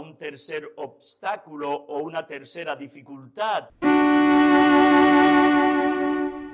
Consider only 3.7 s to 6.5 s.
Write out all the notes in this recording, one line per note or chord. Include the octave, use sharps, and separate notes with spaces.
D4 F#4